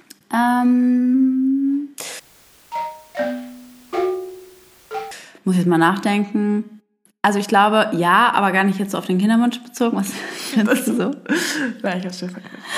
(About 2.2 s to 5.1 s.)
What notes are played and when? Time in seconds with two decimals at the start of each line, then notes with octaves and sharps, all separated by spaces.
2.72 D#5 A#5
3.15 B3 D5 F5
3.93 F4 F#4 A4 D#5 F5 G5
4.91 A4 G5